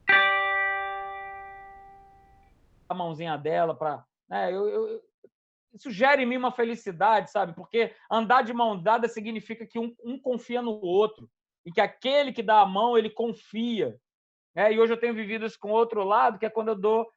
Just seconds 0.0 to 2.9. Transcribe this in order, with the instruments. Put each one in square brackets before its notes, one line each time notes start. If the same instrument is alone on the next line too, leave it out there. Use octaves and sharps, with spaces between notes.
[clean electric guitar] G4 D5